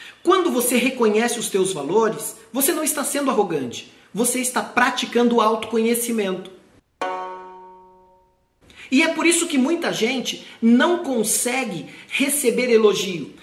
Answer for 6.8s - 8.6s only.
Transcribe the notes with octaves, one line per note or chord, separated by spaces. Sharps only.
F#3